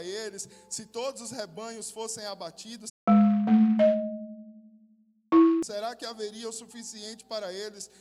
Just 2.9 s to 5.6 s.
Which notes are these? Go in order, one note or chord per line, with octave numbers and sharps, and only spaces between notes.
G#3
A3
D#5
E4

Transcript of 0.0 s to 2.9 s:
eles se todos os rebanhos fossem abatidos?